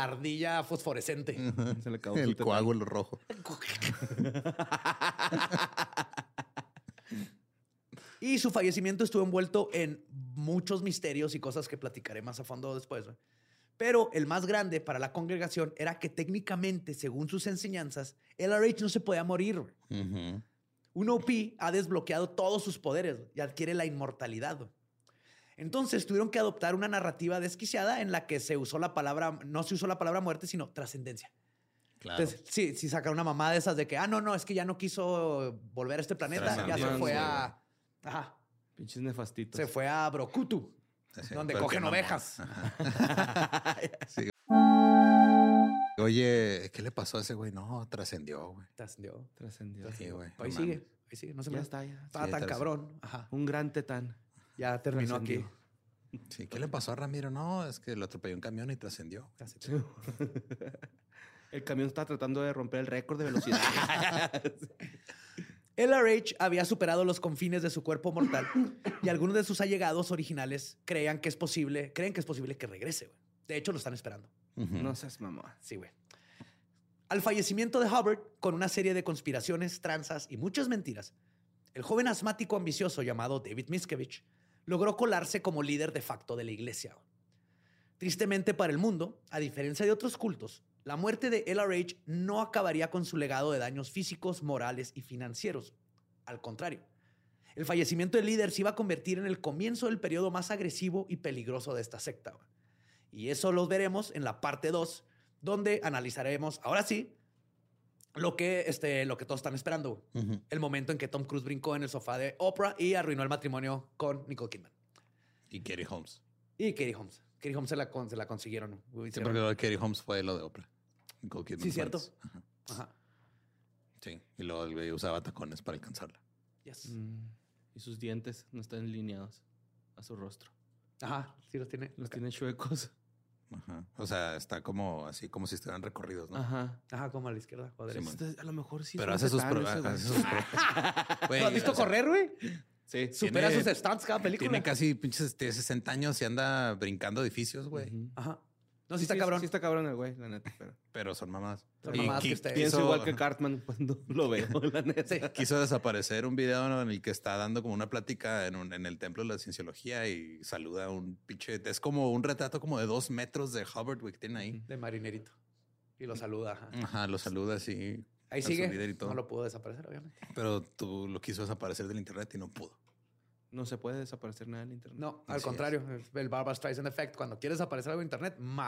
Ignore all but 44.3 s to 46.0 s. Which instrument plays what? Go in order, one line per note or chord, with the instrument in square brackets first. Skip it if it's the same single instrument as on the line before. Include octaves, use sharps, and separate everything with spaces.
[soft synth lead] A3 [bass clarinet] C#4 [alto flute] G5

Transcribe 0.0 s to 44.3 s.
ardilla fosforescente. Se le acabó El coágulo rojo. Y su fallecimiento estuvo envuelto en muchos misterios y cosas que platicaré más a fondo después. güey. Pero el más grande para la congregación era que técnicamente, según sus enseñanzas, LRH no se podía morir. güey. Ujú. Un OP ha desbloqueado todos sus poderes y adquiere la inmortalidad. Entonces tuvieron que adoptar una narrativa desquiciada en la que se usó la palabra, no se usó la palabra muerte, sino trascendencia. Claro. Entonces, sí, sí sacaron una mamá de esas de que, ah, no, no, es que ya no quiso volver a este planeta, ya se fue a... Ajá. Pinches nefastitos. Se fue a Brokutu. Donde cogen ovejas. Sí,